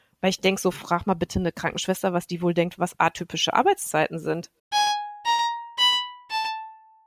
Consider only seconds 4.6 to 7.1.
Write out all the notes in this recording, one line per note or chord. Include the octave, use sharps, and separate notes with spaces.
G#5
A#5
B5
A5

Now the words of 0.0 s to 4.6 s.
Weil ich denke, so frag mal bitte eine Krankenschwester, was die wohl denkt, was atypische Arbeitszeiten sind.